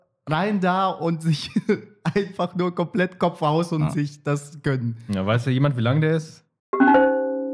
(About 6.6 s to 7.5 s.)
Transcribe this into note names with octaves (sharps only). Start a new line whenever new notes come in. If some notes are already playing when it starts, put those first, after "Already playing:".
G4
C#4
D#4
C5